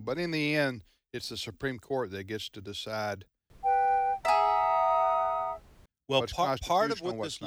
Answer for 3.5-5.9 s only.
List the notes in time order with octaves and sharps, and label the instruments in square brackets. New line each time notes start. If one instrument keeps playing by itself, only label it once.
[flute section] B4 G5
[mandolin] G#4 E5 [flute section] F#5 A#5 D#6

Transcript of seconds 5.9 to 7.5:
well What's par- part of what this not.